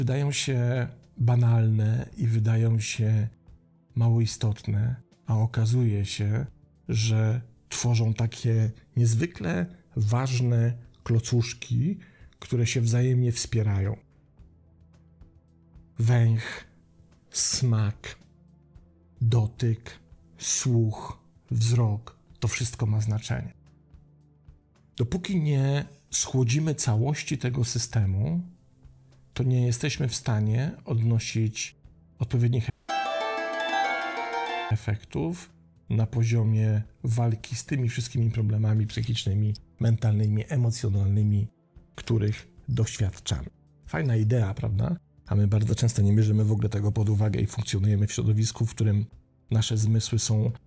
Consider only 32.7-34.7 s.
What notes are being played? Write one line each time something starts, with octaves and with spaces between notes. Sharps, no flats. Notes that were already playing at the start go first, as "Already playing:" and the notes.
E4 E5 G5
D5
A4
E4
E4
A5
E4 G5
C#5 F5
F4
A#4
A#4 G5
F4 A5